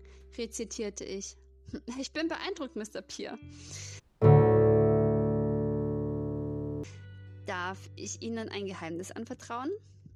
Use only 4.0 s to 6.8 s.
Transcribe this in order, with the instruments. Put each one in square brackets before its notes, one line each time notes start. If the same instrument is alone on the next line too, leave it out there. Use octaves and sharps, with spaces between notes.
[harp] D2 A2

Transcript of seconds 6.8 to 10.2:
Darf ich Ihnen ein Geheimnis anvertrauen?